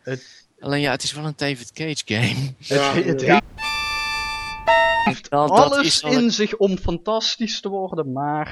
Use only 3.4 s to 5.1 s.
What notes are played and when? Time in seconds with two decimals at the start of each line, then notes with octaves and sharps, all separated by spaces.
3.59 A5 D6
4.68 E5 A#5